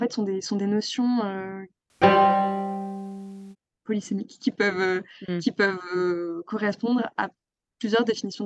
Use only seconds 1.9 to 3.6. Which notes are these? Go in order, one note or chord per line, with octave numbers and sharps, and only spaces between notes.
G3 C5 D#5 G5